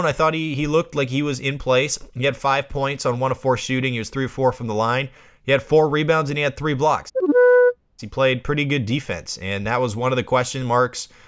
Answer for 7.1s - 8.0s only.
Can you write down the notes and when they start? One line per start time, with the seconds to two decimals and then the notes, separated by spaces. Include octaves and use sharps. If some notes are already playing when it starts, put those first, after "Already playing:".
7.15 C5
7.21 F#4
7.27 D4
7.33 B4